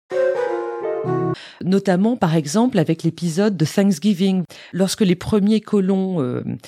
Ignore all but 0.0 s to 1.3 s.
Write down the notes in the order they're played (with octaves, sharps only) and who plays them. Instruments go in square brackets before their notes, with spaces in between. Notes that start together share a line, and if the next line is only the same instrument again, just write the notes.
[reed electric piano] F#4 C#5 [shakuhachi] C5
[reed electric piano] A#4 G#5 [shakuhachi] B4
[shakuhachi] F4
[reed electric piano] G4 A4 D#5
[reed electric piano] C3 E3 E4 [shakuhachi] F#4